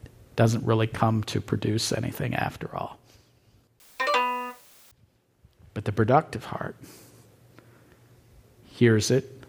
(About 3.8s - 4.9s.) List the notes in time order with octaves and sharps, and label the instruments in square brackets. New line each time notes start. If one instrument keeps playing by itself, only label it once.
[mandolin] C4
D5
B3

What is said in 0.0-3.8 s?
doesn't really come to produce anything after all.